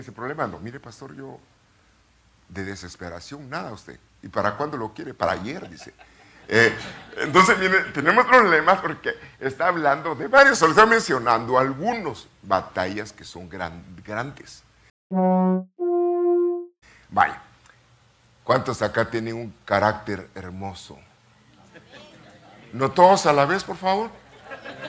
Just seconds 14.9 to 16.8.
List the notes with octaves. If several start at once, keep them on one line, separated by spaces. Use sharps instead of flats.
F#3
F4